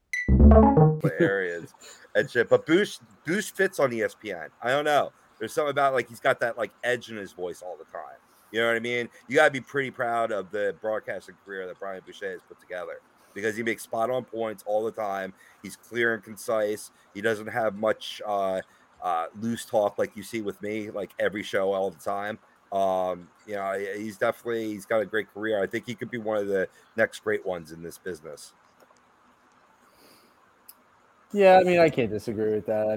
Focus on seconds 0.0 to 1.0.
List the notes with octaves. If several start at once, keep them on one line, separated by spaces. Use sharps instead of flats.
B6
C2
D2
A3
C#4
D#3